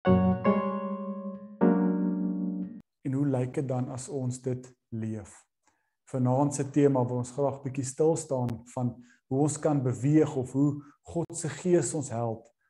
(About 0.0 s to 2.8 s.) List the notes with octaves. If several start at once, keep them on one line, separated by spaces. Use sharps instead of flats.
F#2 A#2 F#3 C#5 F#5
G3 G#3 C#5 C6
F#3 G#3 A#3 C#4 D4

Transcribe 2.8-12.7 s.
En hoe lyk dit dan as ons dit leef? Vanaand se tema wil ons graag bietjie stil staan van hoe ons kan beweeg of hoe God se gees ons help